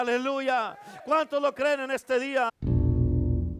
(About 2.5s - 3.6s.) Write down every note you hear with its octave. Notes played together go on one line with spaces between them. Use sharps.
E1 A#1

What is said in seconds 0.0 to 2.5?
Aleluya. ¿Cuántos lo creen en este día?